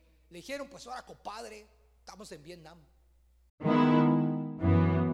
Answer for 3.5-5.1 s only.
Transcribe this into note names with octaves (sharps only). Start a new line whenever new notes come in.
D#3 G#3 B3 E4
F#2 E3 B3